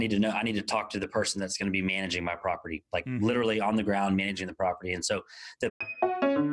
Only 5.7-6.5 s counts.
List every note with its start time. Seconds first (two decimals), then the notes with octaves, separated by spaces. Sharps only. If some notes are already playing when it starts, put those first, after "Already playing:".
5.80 D#7
6.02 F#4
6.22 C#4
6.36 D3